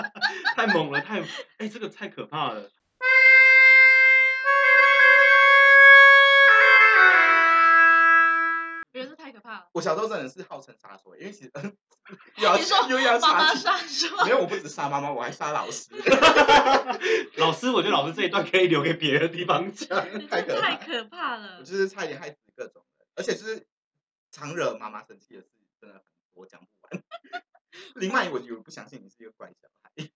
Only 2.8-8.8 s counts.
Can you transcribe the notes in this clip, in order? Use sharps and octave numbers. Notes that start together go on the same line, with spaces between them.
C5
C#5
C5
C5
C#5
C5
C#5
A4
C5
A4
F#4
E4